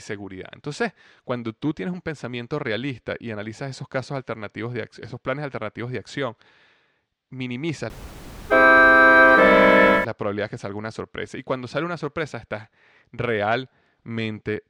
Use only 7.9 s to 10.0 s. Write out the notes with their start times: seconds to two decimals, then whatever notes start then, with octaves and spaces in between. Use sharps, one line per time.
8.51 C4 E4 G4 G#4 G5
9.37 C3 D#3 G3 G#3 E4 A4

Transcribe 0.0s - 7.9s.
seguridad. Entonces, cuando tú tienes un pensamiento realista y analizas esos casos alternativos de esos planes alternativos de acción, minimizas